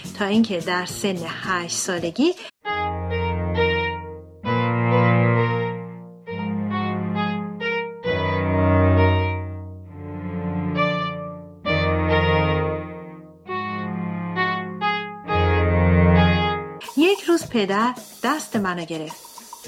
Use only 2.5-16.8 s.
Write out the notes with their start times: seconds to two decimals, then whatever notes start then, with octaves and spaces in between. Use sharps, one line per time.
2.65 F2 D#3 G#4
3.10 A#4
3.56 A#4
4.45 A#2 F3 B4
4.91 B4
5.35 A#4
6.26 G#2 F3 A#4
6.70 F#4
7.15 G#4
7.61 A#4
8.05 F#2 D#3 B4
8.96 A#4
9.86 F#2 D3 F3
10.77 D5
11.66 F2 D#3 D5
12.11 A#4
13.46 G#2 F3 F#4
14.37 F#4
14.82 G#4
15.26 F2 D#3 G#4
16.16 G#4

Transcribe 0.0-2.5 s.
تا اینکه در سن هشت سالگی